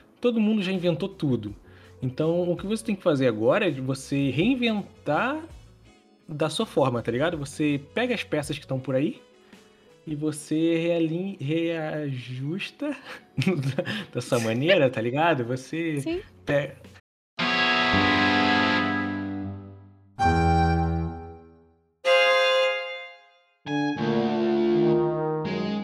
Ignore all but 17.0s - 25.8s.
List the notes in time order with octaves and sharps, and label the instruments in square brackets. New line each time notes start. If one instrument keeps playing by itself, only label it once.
[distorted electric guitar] F3 C#5 [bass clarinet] B3 [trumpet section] G#4 E5
[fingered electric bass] G2
[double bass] E2 [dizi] G5
[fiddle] G#4 F5 [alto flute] C5
[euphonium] D3 [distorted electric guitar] G#5
[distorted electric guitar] D2 [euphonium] A#2 [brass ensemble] D3
[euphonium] F4
[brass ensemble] D#3
[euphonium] F#2 [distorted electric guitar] G#3